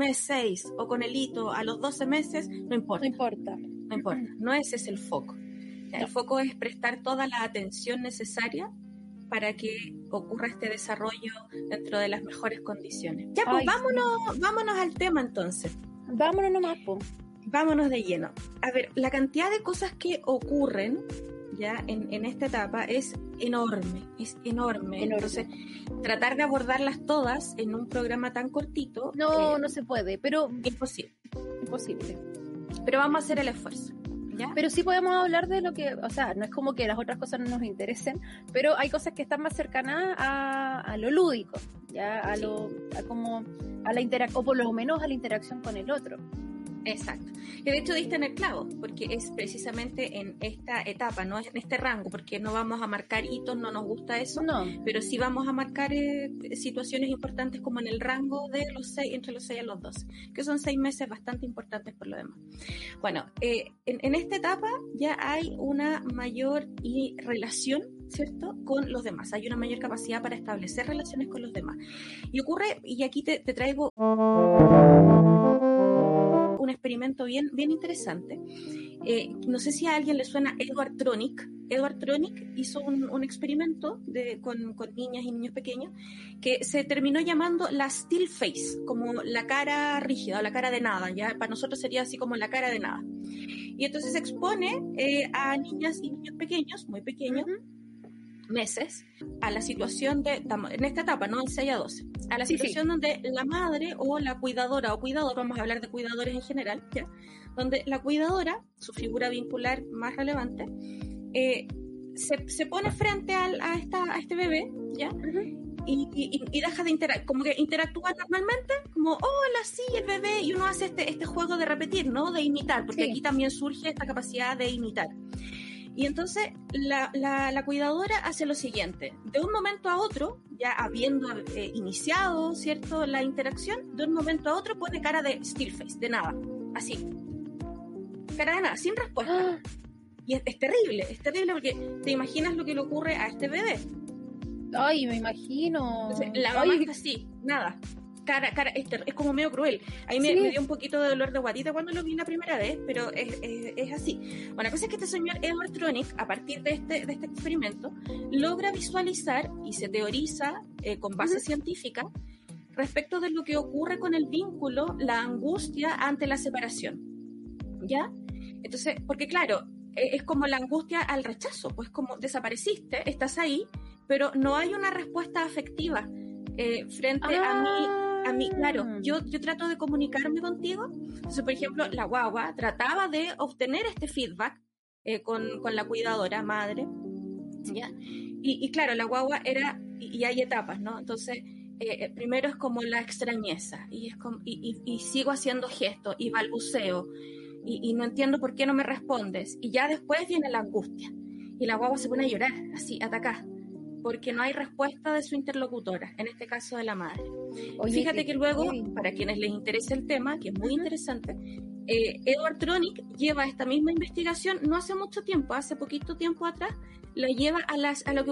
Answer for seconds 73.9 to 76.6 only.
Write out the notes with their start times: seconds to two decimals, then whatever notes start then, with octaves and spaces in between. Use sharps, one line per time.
73.99 A3
74.17 A3
74.35 F3
74.53 A3
74.59 D#3
74.70 D3 E3
74.88 G2
75.07 A3
75.24 A3
75.43 C4
75.60 C4
75.78 G3
75.95 D#3
76.14 G3
76.31 E4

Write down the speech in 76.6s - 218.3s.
un experimento bien, bien interesante. Eh, no sé si a alguien le suena Edward Tronick. Edward Tronick hizo un, un experimento de, con, con niñas y niños pequeños que se terminó llamando la still face, como la cara rígida la cara de nada, ya para nosotros sería así como la cara de nada. Y entonces expone eh, a niñas y niños pequeños, muy pequeños, meses, a la situación de, en esta etapa, ¿no? En 6 a 12, a la Sí, situación donde la madre o la cuidadora o cuidador, vamos a hablar de cuidadores en general, ¿ya? Donde la cuidadora, su figura vincular más relevante, eh, se, se pone frente al- a, esta, a este bebé, ¿ya? y, y- y deja de interactuar, como que interactúa normalmente, como, hola, sí, el bebé, y uno hace este, este juego de repetir, ¿no? De imitar, porque Sí. aquí también surge esta capacidad de imitar. Y entonces la, la- la cuidadora hace lo siguiente, de un momento a otro, ya habiendo eh, iniciado, ¿cierto?, la interacción, de un momento a otro pone cara de still face, de nada, así. Cara de nada, sin respuesta. Y es, es terrible, es terrible porque te imaginas lo que le ocurre a este bebé. ay, me imagino. Entonces, la mamá Ay, está así, nada. Cara, cara, es, es como medio cruel. Ahí me, Sí. me dio un poquito de dolor de guatita cuando lo vi la primera vez, pero es, es- es así. Bueno, la cosa es que este señor Edward Tronick, a partir de este, de este experimento, logra visualizar y se teoriza eh, con base Ujú. científica respecto de lo que ocurre con el vínculo, la angustia ante la separación. ¿Ya? Entonces, porque claro, eh, es como la angustia al rechazo, pues como desapareciste, estás ahí, pero no hay una respuesta afectiva eh, frente a mí. A mí, claro, yo, yo trato de comunicarme contigo. Entonces, por ejemplo, la guagua trataba de obtener este feedback eh, con, con la cuidadora madre, ¿ya? Y, y claro, la guagua era, y, hay etapas, ¿no? Entonces, eh, eh, primero es como la extrañeza, y, es como, y, y- y sigo haciendo gestos, y balbuceo, y, y no entiendo por qué no me respondes, y ya después viene la angustia, y la guagua se pone a llorar, así, atacada. Porque no hay respuesta de su interlocutora, en este caso de la madre. Fíjate que luego, para quienes les interese el tema, que es muy interesante, eh, Edward Tronick lleva esta misma investigación no hace mucho tiempo, hace poquito tiempo atrás, lo lleva a, las, a lo que